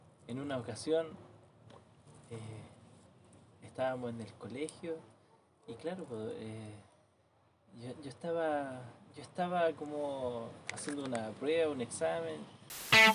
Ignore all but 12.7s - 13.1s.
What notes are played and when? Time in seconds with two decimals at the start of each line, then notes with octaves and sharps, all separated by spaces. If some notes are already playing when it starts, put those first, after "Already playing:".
12.94 A3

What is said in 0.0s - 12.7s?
en una ocasión eh, estábamos en el colegio y claro, eh, yo, yo estaba yo estaba como haciendo una prueba, un examen